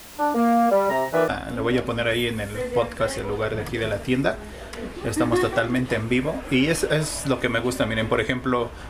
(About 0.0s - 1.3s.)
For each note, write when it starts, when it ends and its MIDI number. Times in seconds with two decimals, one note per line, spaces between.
0.18 0.28 62
0.34 0.67 58
0.71 0.88 55
0.90 1.05 48
0.90 1.05 82
1.12 1.24 46
1.12 1.24 51
1.12 1.24 52
1.12 1.24 71
1.12 1.24 74
1.12 1.24 76